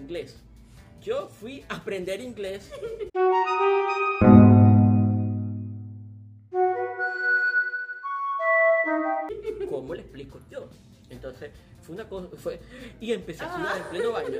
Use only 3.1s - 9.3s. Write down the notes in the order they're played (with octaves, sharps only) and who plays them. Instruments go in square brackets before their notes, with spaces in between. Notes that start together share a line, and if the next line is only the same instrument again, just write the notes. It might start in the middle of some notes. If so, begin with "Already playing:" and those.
[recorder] F#4
A#5
D#6
G4
D#6
[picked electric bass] G#2 B2
[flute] F#4
B4
F#6
C#6
E5
D#4
G5